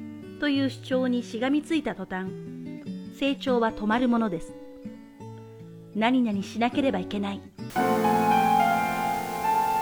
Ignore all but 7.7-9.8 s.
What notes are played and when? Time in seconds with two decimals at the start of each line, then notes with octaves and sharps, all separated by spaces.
7.75 A#2 F3 A3 C4 F#5
8.04 G#5
8.31 G5
8.60 F5
9.44 A5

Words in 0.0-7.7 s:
という主張にしがみついた途端成長は止まるものです。何々しなければいけない。